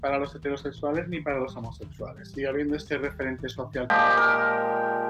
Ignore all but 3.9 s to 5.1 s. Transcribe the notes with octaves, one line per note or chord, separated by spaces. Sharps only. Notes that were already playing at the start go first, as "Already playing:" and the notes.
Already playing: A#2 F3 G#3 G4 A#4
A#4